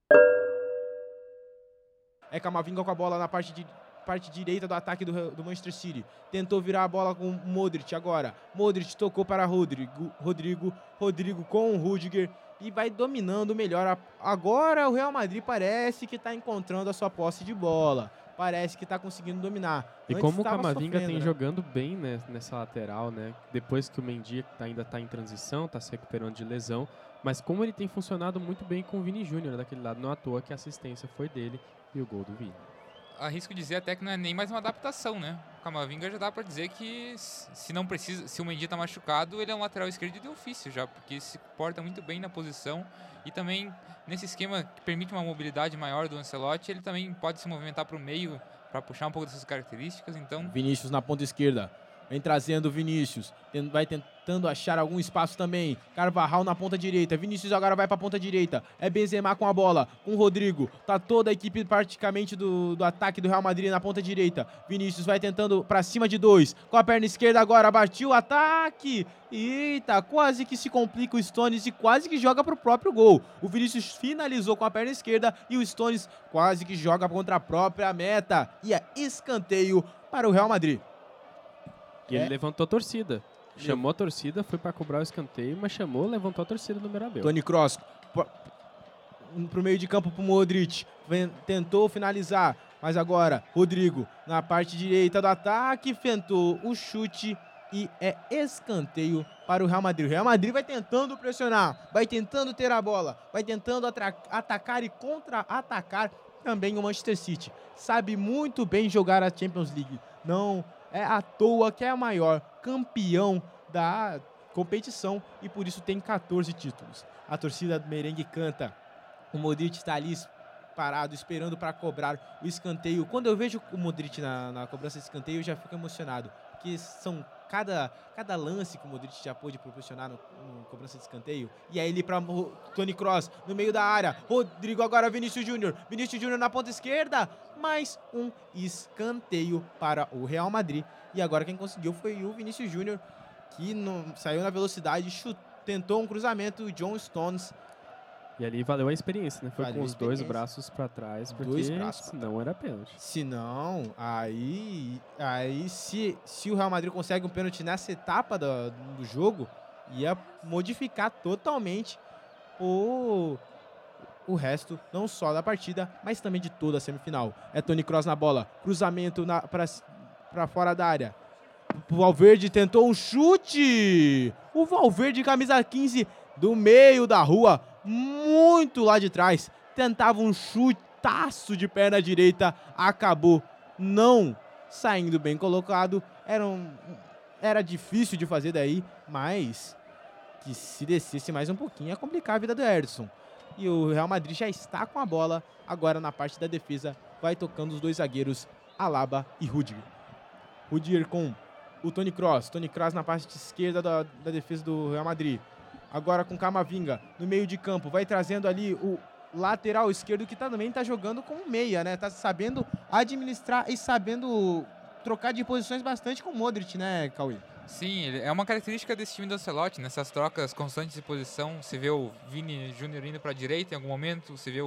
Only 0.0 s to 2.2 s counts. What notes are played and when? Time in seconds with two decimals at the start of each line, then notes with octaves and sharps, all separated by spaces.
0.11 B4 D5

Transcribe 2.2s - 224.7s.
É Camavinga com a bola na parte de parte direita do ataque do, do Manchester City. Tentou virar a bola com o Modric agora. Modric tocou para Rodrigo, Rodrigo, Rodrigo com o Rudiger e vai dominando melhor. Agora o Real Madrid parece que está encontrando a sua posse de bola. Parece que está conseguindo dominar. E Antes como o Camavinga tem né? jogando bem né, nessa lateral, né? Depois que o Mendy ainda tá em transição, tá se recuperando de lesão. Mas como ele tem funcionado muito bem com o Vini Júnior daquele lado, não à toa que a assistência foi dele e o gol do Vini. Arrisco dizer até que não é nem mais uma adaptação, né? o Camavinga já dá para dizer que se não precisa, se o Mendy tá machucado, ele é um lateral esquerdo de ofício já, porque se porta muito bem na posição e também nesse esquema que permite uma mobilidade maior do Ancelotti, ele também pode se movimentar para o meio para puxar um pouco dessas características, então Vinícius na ponta esquerda. Vem trazendo Vinícius. Vai tentando achar algum espaço também. Carvajal na ponta direita. Vinícius agora vai pra ponta direita. É Benzema com a bola. Com o Rodrigo. Tá toda a equipe praticamente do, do ataque do Real Madrid na ponta direita. Vinícius vai tentando pra cima de dois. Com a perna esquerda agora. Batiu o ataque. Eita, quase que se complica o Stones e quase que joga pro próprio gol. O Vinícius finalizou com a perna esquerda e o Stones quase que joga contra a própria meta. E é escanteio para o Real Madrid. E ele É. levantou a torcida. Chamou a torcida, foi pra cobrar o escanteio, mas chamou, levantou a torcida do Mirabel. Tony Kroos pro, pro meio de campo pro Modric. Tentou finalizar, mas agora Rodrigo na parte direita do ataque tentou o chute e é escanteio para o Real Madrid. O Real Madrid vai tentando pressionar, vai tentando ter a bola, vai tentando atacar e contra-atacar também o Manchester City. Sabe muito bem jogar a Champions League. Não é à toa que é a maior campeão da competição e por isso tem 14 títulos. A torcida do merengue canta. O Modric está ali parado, esperando para cobrar o escanteio. Quando eu vejo o Modric na, na cobrança de escanteio, eu já fico emocionado. Porque são cada, cada lance que o Modric já pôde proporcionar no, no cobrança de escanteio. E aí ele para Tony Cross no meio da área. Rodrigo agora Vinícius Júnior. Vinícius Júnior na ponta esquerda. Mais um escanteio para o Real Madrid. E agora quem conseguiu foi o Vinícius Júnior, que não, saiu na velocidade, chut, tentou um cruzamento. O John Stones E ali valeu a experiência, né? Foi Valeu com os dois braços pra trás, porque Dois braços senão era pênalti. Se não, aí, aí se, se o Real Madrid consegue um pênalti nessa etapa do, do jogo, ia modificar totalmente o, o resto, não só da partida, mas também de toda a semifinal. É Tony Kroos na bola, cruzamento pra fora da área. O Valverde tentou um chute! O Valverde, camisa 15, do meio da rua, muito lá de trás, tentava um chutaço de perna direita, acabou não saindo bem colocado. Era, um- era difícil de fazer daí, mas que se descesse mais um pouquinho ia complicar a vida do Ederson. E o Real Madrid já está com a bola agora na parte da defesa, vai tocando os dois zagueiros, Alaba e Rudiger. Rudiger com o Tony Kroos, Tony Kroos na parte esquerda da, da defesa do Real Madrid. Agora com Camavinga no meio de campo, vai trazendo ali o lateral esquerdo que tá- também está jogando como meia, né? Tá sabendo administrar e sabendo trocar de posições bastante com o Modric, né, Cauê? Sim, é uma característica desse time do Ancelotti, nessas trocas constantes de posição. Você vê o Vini Júnior indo para a direita em algum momento, você vê o